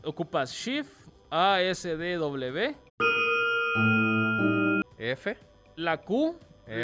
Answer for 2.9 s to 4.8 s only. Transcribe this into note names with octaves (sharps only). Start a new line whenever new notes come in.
A#4 D#6 F6 D#7
A2
G3 D#4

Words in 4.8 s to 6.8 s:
F. la Q, R.